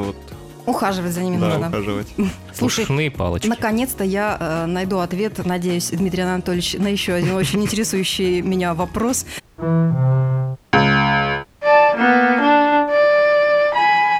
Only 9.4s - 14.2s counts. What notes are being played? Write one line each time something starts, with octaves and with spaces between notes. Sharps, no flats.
E3
C3
C#2
D5 A5
A#3 B3
D4
D5
G#5 B5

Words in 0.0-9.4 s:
вот Ухаживать за ними да, надо. ухаживать. Слушай, Ушные палочки. Наконец-то я э, найду ответ, надеюсь, Дмитрий Анатольевич, на еще один очень интересующий меня вопрос